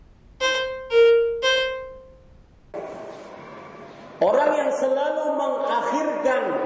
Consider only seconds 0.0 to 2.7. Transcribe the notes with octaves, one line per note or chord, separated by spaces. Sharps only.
C5
A#4
C5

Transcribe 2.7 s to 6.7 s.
Orang yang selalu mengakhirkan